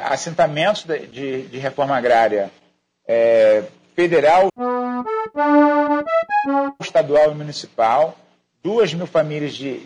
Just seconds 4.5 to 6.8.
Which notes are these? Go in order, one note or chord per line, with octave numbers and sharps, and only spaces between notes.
B3
A4
D4
D4
E5
G#5
C#4